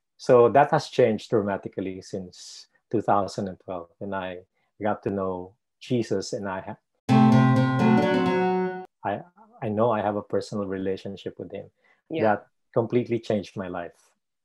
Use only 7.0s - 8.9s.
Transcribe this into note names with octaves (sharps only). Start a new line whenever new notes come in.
C3 A3
C3
C3
F#3 A3
F#3 D4
C4
F#3